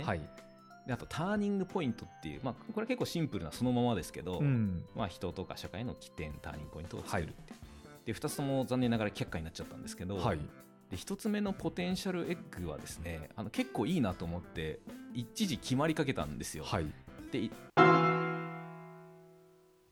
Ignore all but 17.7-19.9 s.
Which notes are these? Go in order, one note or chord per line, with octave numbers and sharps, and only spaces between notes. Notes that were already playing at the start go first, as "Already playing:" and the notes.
E3 F#4 F5 C6 E6